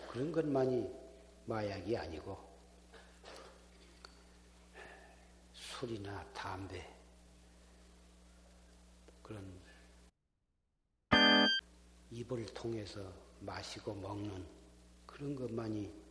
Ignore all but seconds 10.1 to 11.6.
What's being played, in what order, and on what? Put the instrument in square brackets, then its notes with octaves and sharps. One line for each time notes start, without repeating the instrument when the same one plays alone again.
[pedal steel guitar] G#3 B3 D4 [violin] G6